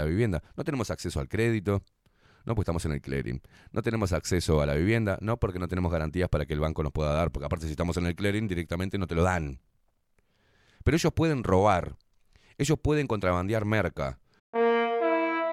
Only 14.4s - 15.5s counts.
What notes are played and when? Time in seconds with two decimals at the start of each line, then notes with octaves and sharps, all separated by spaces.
14.54 A#3
15.01 E4